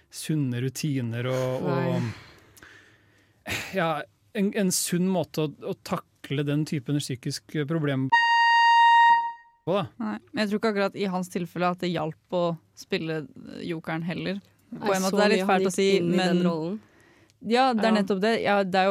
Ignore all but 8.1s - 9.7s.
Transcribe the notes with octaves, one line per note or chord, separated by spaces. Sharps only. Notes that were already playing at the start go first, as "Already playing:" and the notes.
A#5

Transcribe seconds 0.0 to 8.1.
sunne rutiner og, og ja, en, en sunn måte å, å takle den typen psykiske problemer